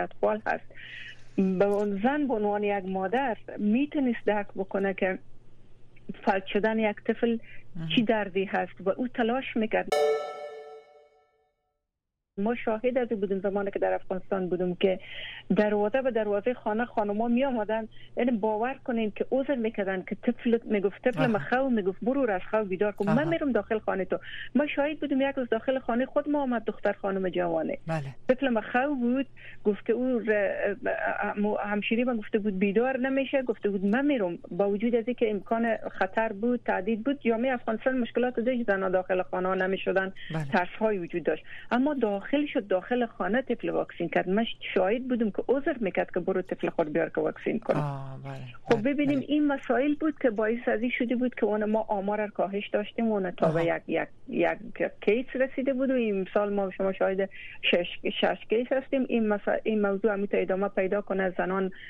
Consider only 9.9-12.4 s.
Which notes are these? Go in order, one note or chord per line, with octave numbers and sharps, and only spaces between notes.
A4 D5 F#5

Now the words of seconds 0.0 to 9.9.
اطفال هست. به زن به عنوان یک مادر می‌تونست درک بکنه که فلج شدن یک طفل چی دردی هست و او تلاش می‌کرد.